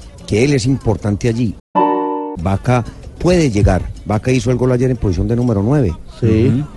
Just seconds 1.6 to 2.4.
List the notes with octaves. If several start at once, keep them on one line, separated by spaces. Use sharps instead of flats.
D4 F#4 A#4 A5 B5